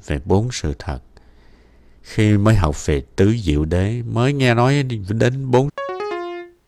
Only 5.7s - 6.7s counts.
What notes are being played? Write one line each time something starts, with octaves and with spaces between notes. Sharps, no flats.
C#5
F#4
G#4
F4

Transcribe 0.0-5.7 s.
về bốn sự thật. Khi mới học về tứ diệu đế, mới nghe nói đến bốn